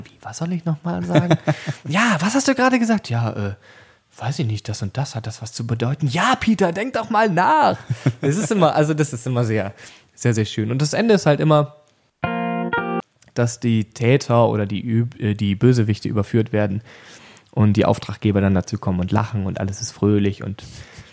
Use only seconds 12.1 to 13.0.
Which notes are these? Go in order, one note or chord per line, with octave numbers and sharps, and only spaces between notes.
F3 A#3 F4
A#4
F3 A#3 G4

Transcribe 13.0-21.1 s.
dass die Täter oder die, Üb äh, die Bösewichte überführt werden und die Auftraggeber dann dazu kommen und lachen und alles ist fröhlich und,